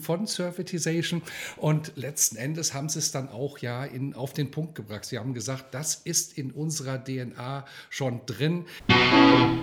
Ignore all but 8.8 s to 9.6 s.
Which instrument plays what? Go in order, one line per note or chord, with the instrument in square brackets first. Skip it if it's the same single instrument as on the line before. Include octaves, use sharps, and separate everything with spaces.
[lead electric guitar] B2 [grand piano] F#3
[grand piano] C#4 E4
E3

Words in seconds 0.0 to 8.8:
von Servitization und letzten Endes haben Sie es dann auch ja in, auf den Punkt gebracht. Sie haben gesagt, das ist in unserer DNA schon drin.